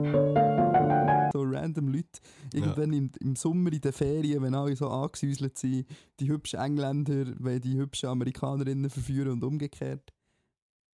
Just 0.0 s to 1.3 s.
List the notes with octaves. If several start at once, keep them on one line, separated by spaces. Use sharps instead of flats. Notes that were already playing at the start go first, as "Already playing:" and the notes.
Already playing: D3
D3 C#5
A3 F5
F3 F5
F#5
D3
G5
D3
G#5